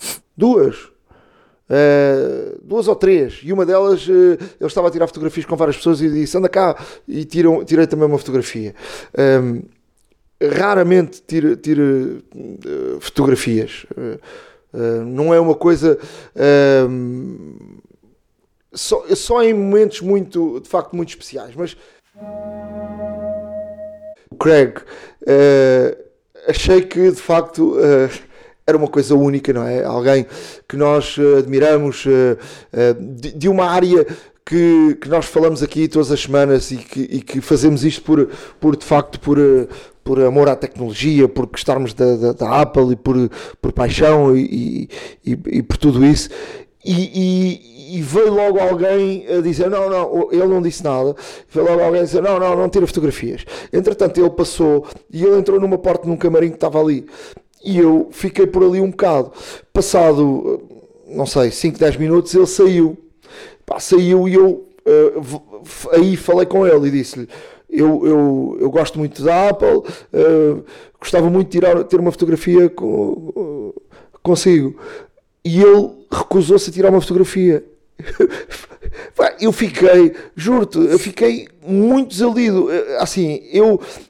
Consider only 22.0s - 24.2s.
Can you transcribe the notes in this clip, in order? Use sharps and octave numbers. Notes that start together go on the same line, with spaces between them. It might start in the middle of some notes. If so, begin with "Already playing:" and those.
F1 G#3 D#5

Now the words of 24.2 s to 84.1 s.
Craig, achei que de facto era uma coisa única, não é? Alguém que nós admiramos de, de uma área que, que, nós falamos aqui todas as semanas e que, e que, fazemos isto por, por de facto por, por amor à tecnologia, por gostarmos da, da, da Apple e por, por paixão e, e, e por tudo isso. E, e, veio logo alguém a dizer: Não, não, ele não disse nada. Veio logo alguém a dizer: Não, não, não tira fotografias. Entretanto, ele passou e ele entrou numa porta num camarim que estava ali. E eu fiquei por ali um bocado. Passado, não sei, 5, 10 minutos, ele saiu. Pá, saiu e eu uh, aí falei com ele e disse-lhe: eu, eu, eu gosto muito da Apple, uh, gostava muito de tirar, ter uma fotografia com, uh, consigo. E ele recusou-se a tirar uma fotografia. eu fiquei, juro-te, eu fiquei muito desiludido. Eh, assim, eu,